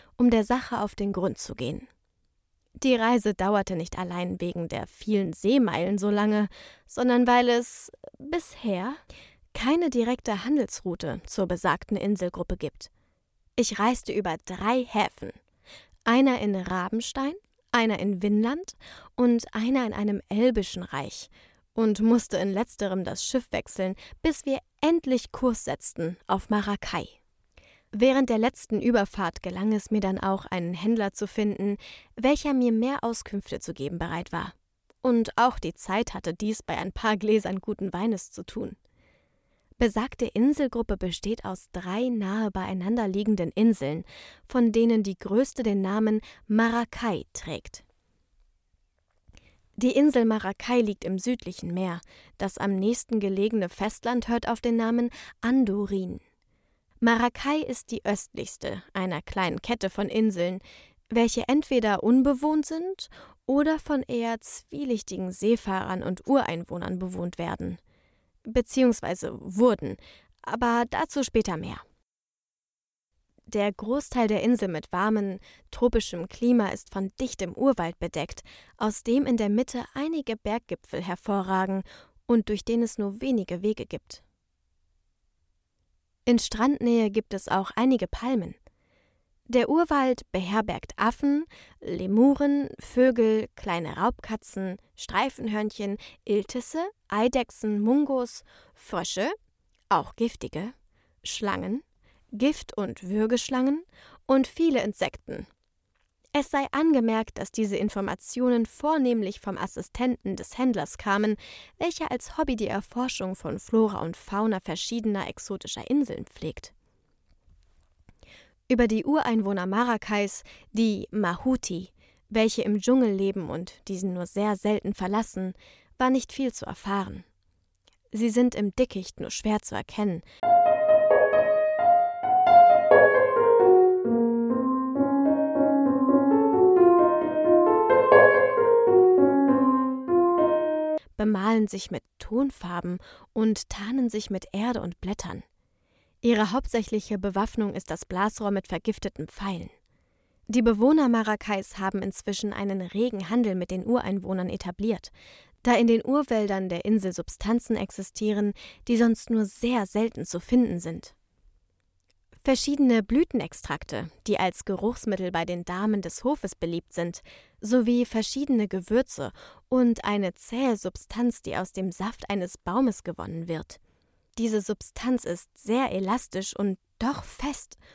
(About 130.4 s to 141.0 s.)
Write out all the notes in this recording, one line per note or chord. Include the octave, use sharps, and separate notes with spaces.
F5
D#5
D#5
C#5
D#5
F5
F#5
F5
D#5
C#5
C5
A#4
F#4
A#3
C4
C#4
D#4
C#4
C4
C#4
A4
F#4
F4
D#4
D#4
F4
A4
C5
C#5
C5
A#4
F#4
C#4
C4
F4
D#4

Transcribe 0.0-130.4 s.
um der Sache auf den Grund zu gehen. Die Reise dauerte nicht allein wegen der vielen Seemeilen so lange, sondern weil es bisher keine direkte Handelsroute zur besagten Inselgruppe gibt. Ich reiste über drei Häfen, einer in Rabenstein, einer in Winland und einer in einem elbischen Reich, und musste in letzterem das Schiff wechseln, bis wir endlich Kurs setzten auf Maracay. Während der letzten Überfahrt gelang es mir dann auch, einen Händler zu finden, welcher mir mehr Auskünfte zu geben bereit war. Und auch die Zeit hatte dies bei ein paar Gläsern guten Weines zu tun. Besagte Inselgruppe besteht aus drei nahe beieinander liegenden Inseln, von denen die größte den Namen Maracay trägt. Die Insel Maracay liegt im südlichen Meer. Das am nächsten gelegene Festland hört auf den Namen Andorin. Maracay ist die östlichste einer kleinen Kette von Inseln, welche entweder unbewohnt sind oder von eher zwielichtigen Seefahrern und Ureinwohnern bewohnt werden. Beziehungsweise wurden, aber dazu später mehr. Der Großteil der Insel mit warmem, tropischem Klima ist von dichtem Urwald bedeckt, aus dem in der Mitte einige Berggipfel hervorragen und durch den es nur wenige Wege gibt. In Strandnähe gibt es auch einige Palmen. Der Urwald beherbergt Affen, Lemuren, Vögel, kleine Raubkatzen, Streifenhörnchen, Iltisse, Eidechsen, Mungos, Frösche, auch giftige, Schlangen, Gift- und Würgeschlangen und viele Insekten. Es sei angemerkt, dass diese Informationen vornehmlich vom Assistenten des Händlers kamen, welcher als Hobby die Erforschung von Flora und Fauna verschiedener exotischer Inseln pflegt. Über die Ureinwohner Maracais, die Mahuti, welche im Dschungel leben und diesen nur sehr selten verlassen, war nicht viel zu erfahren. Sie sind im Dickicht nur schwer zu erkennen,